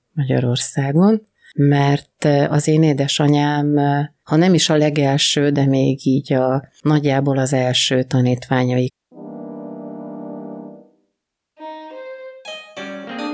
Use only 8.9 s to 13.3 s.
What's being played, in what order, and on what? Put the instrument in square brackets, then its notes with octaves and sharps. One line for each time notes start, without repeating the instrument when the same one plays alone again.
[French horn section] E3 G3 A#3 B3 D4 D#4
[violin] D#4
C5
[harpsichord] D#5 G#5
[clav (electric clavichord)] G3 C#4 F#4 [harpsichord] D5
[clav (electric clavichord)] A#3 C4 G#4
[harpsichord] D4 D#6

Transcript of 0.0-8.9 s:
Magyarországon, mert az én édesanyám, ha nem is a legelső, de még így a nagyjából az első tanítványai